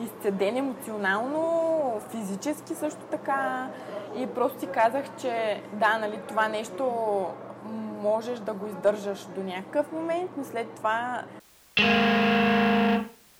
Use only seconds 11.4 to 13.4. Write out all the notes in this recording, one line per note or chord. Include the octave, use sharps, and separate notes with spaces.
G#3 A#3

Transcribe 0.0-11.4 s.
Изцеден емоционално, физически също така. И просто си казах, че да, нали, това нещо можеш да го издържаш до някакъв момент, но след това